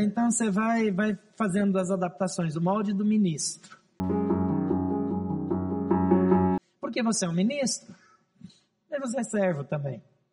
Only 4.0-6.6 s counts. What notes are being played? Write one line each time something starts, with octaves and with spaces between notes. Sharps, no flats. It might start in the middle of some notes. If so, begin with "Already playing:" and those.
Already playing: F#2
G#3
F#2
D#3
F#2
G#3
F#2
D#3
F#2
G#3
F#2
F#3
F#2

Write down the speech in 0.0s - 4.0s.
Então você vai, vai fazendo as adaptações, o molde do ministro.